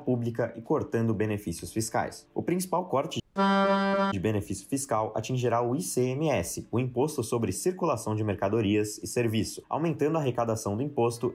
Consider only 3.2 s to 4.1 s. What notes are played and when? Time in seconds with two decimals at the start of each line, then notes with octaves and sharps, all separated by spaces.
3.37 G3
3.67 G3
3.97 G3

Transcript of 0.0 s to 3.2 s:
pública e cortando benefícios fiscais. O principal corte